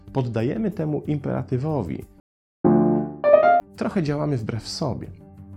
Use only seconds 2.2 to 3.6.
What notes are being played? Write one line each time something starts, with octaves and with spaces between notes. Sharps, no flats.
D2 D3 F3
D5
D#5
F5